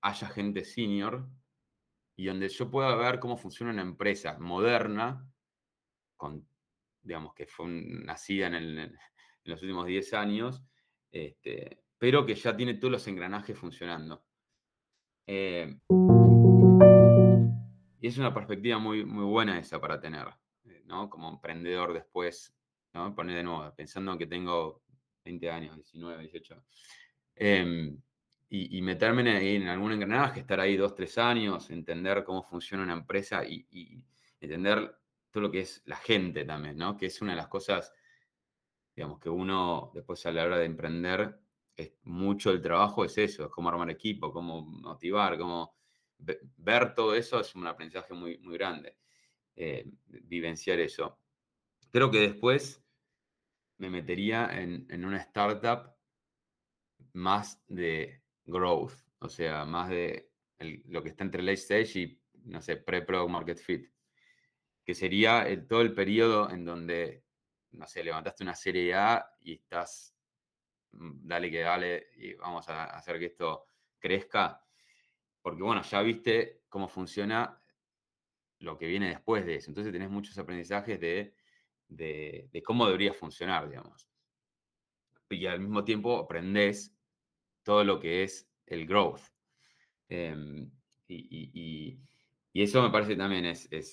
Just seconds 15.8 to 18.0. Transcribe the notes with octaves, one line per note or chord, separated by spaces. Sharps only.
F#3
A#2
A#2
F#3
F#3
A#2 D5
A#2
F#3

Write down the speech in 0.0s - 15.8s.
haya gente senior y donde yo pueda ver cómo funciona una empresa moderna, con, digamos, que fue nacida en, los últimos 10 años, este, pero que ya tiene todos los engranajes funcionando. Eh,